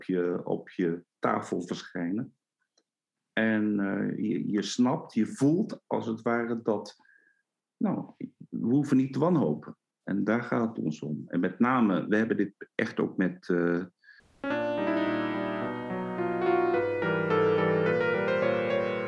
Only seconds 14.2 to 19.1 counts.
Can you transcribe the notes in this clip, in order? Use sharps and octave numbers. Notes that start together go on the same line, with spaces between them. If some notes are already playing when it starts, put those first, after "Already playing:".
C#4
A#2 D4
G3 D#4
E4
D#4
A#2
G3
B2
F#3
B2 F4
F#4
F#3 F4
G#2 B4
E3 G3 A#4
G#2 A4
E3 G3 A4
A#2 B4
A#4
G3 A#4
C5
A#2 C#5
G3 C#5